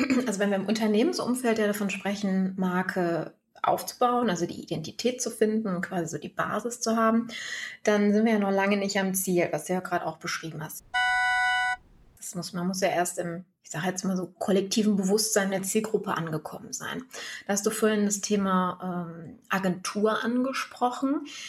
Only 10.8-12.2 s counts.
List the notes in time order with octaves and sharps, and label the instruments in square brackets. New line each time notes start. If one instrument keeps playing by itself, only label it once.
[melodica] F#5 B5